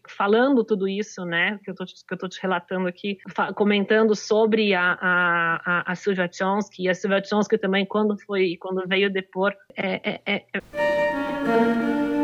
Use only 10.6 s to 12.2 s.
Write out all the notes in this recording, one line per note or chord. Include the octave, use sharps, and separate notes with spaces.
D5 A#5
C#4
A#3 A#4
D4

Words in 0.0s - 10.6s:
falando tudo isso, né, que eu tô, que eu tô te relatando aqui, comentando sobre a, a, a, Silvia Chomsky, e a Silvia Chomsky também, quando foi, quando veio depor, é, é, é,